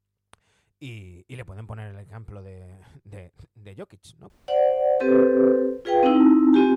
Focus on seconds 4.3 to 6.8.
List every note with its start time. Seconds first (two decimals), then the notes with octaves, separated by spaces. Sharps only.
4.48 C5 D5 F#5
5.00 C4 G4 A4 B4 C5
5.85 F4 G#4 B4 F5 G5
6.03 C4 D#4 E4
6.53 C4 F4 G4 G#5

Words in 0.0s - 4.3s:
Y, le pueden poner el ejemplo de, de, Jokic, ¿no?